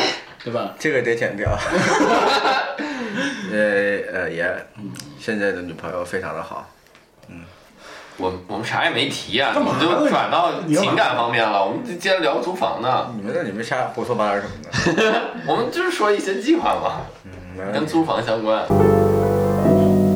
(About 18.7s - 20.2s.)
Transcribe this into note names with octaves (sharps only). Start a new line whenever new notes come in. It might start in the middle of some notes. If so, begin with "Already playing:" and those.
Already playing: G1 G2 D3 F3 G4 G#4
A4
B4
C5
D#5
G2 D#3 F#3 B3 E5
D#5